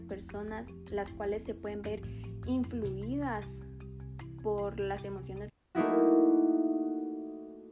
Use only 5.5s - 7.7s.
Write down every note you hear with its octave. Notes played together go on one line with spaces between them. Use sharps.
A3 A#3 D#4 E4 F#4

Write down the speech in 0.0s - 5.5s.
personas, las cuales se pueden ver influidas por las emociones